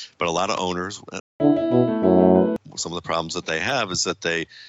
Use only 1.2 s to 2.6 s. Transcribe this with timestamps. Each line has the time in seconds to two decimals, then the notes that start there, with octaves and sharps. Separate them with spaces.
1.40 D3 E4
1.56 E4
1.71 B2 E4
1.88 A3
2.03 F#2 E4
2.18 A3
2.35 B4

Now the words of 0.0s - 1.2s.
but a lot of owners